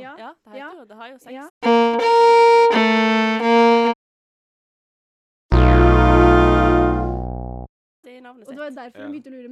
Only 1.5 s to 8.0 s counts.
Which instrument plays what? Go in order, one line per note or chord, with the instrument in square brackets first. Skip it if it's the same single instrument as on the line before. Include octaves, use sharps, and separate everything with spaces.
[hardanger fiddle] A#3
A#4
A3
A#3
[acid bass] B1 [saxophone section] A3 D#4 F4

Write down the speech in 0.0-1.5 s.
Ja. Ja, det, heter Ja. jo, det har jo sex Ja.